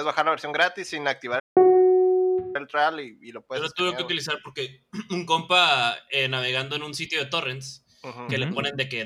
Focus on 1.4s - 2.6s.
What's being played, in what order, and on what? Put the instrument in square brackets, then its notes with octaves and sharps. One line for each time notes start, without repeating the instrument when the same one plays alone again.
[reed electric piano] F#4